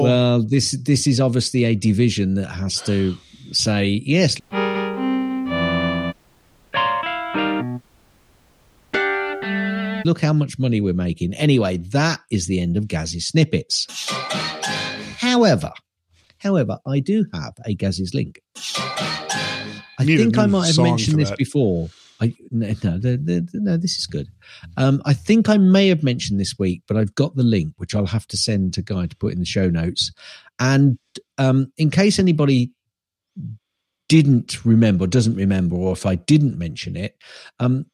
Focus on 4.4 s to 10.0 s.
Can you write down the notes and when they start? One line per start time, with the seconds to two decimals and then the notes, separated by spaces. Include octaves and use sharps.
4.52 G3 G#4 A#4
4.95 C4
5.48 F2 E3 D5
6.74 C#5 D5 F5 A#5 C6
7.03 E4 F5
7.34 G3 D#4 A#4 D5 F5
7.60 B2
8.94 D4 G4 F5 F#5
9.43 G3 A3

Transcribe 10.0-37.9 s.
look how much money we're making. Anyway, that is the end of Gaz's snippets. However, however, I do have a Gaz's link. I Need think I might have mentioned this that. before. I no, no, the, no, this is good. Um, I think I may have mentioned this week, but I've got the link, which I'll have to send to Guy to put in the show notes. And um, in case anybody didn't remember, doesn't remember, or if I didn't mention it, um,